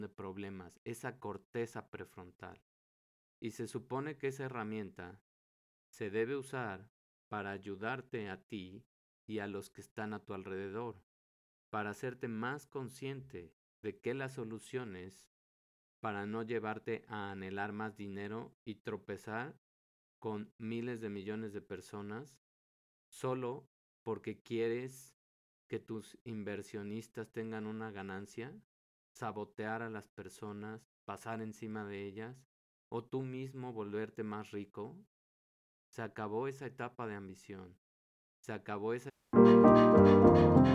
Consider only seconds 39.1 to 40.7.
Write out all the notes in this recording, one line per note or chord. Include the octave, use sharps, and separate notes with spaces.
A#2 G3 A#3
A#2 G3 D#4 G4
G2 G3 A#3
F2 D#3 A#3 F4
C3 G3 C4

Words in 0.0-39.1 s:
de problemas, esa corteza prefrontal. Y se supone que esa herramienta se debe usar para ayudarte a ti y a los que están a tu alrededor, para hacerte más consciente de que las soluciones para no llevarte a anhelar más dinero y tropezar con miles de millones de personas solo porque quieres que tus inversionistas tengan una ganancia, sabotear a las personas, pasar encima de ellas, o tú mismo volverte más rico, se acabó esa etapa de ambición. Se acabó esa